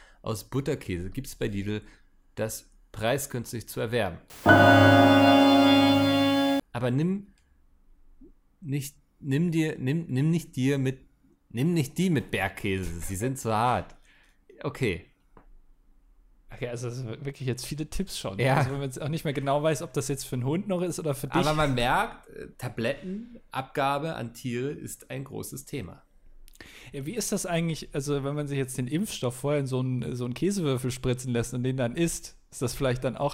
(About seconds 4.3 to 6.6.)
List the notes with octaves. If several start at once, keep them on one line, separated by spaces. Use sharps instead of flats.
G#1 C#4 D#5 F5 F#6